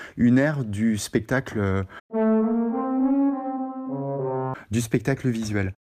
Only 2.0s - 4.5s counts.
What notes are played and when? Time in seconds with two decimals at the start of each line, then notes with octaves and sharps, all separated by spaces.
2.12 A3
2.42 A#3
2.71 C4
3.00 C#4
3.30 C4
3.59 C4
3.89 C#3
4.18 C3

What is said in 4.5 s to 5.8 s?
du spectacle visuel.